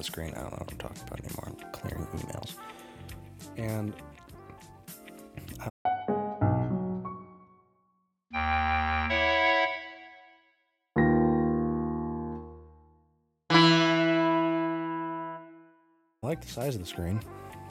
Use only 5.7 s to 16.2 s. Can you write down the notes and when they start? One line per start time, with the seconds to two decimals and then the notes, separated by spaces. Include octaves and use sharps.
5.85 F#5
6.08 G#3
6.41 B1
6.70 F#3
7.05 C#6
8.33 D#2 G5
9.09 E4 C#5 E5 F#5
10.96 D#2 F4 B4 G5 A#6
13.50 E3 E4